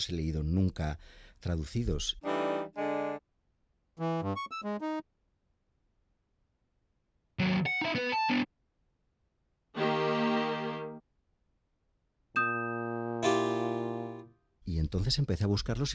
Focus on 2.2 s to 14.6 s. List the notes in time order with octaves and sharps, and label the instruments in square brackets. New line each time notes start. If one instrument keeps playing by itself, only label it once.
[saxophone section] E3 G3 A3 D4 D#4
D3 G#3 D4
[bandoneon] E3
G2
C#6
E6
G#3
D#4
[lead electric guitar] D#2 F#3
F#5
D#4 E5
B3 B4
A5
B3 D4
[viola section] D#3 A#3 G4
[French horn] A#2 [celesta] D#6 G6 E7
[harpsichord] E4 F4 G4